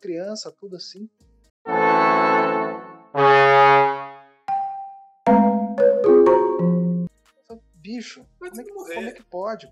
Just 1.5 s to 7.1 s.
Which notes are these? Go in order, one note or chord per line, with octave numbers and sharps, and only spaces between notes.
F#2 E3 A3 C4 F#4 A4
C#3
G5
G#3 A3 C4 B4 F5 A#5
B4 C#5
C4 F4 G#4
F#4 C5 A#5 C#6
F3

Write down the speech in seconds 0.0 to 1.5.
crianças, tudo assim.